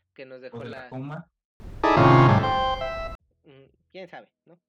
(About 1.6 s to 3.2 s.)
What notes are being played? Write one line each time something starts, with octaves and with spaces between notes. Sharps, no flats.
D#4 E4 G#4 A4 D5
A2 C3 D#3 C#4 F4
G#2 G3 A3
C5 G5
E5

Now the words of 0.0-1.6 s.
que nos dejó la... la